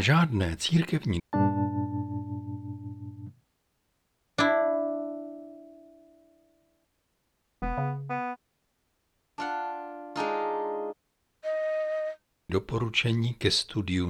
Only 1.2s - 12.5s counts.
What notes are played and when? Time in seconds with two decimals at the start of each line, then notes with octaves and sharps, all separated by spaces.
1.33 G2 A#2 D4 A5
4.38 D4 E4
7.62 E1 B3
7.78 C#3
8.10 B3
9.38 D4 F4 F#5
10.15 G#3 D4 D#4 F4
11.44 D#5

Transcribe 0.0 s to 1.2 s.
žádné církevní